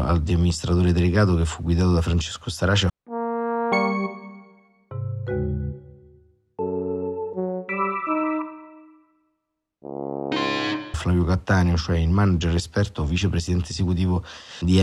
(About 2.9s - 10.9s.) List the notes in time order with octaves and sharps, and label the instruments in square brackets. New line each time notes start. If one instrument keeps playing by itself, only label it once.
[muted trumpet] A#3
[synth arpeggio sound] G3 C#6 C#7
[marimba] G#2 C3
D#2 C#3 G#3 F#4 B4
[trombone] F#2 [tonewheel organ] A4
[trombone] F#3
[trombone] G3 [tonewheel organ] B5 D6 E6
[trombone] D#4
[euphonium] C#2
[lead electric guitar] D#4 C6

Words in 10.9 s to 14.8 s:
Flavio Cattaneo, cioè il manager esperto vicepresidente esecutivo di